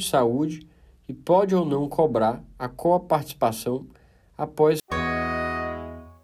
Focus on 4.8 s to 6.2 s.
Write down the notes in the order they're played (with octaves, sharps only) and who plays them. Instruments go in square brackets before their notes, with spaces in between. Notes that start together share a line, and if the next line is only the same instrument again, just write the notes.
[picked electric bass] E2 [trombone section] G#3 E4 F#4 [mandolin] C#5 [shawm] D#5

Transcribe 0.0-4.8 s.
saúde que pode ou não cobrar a coparticipação após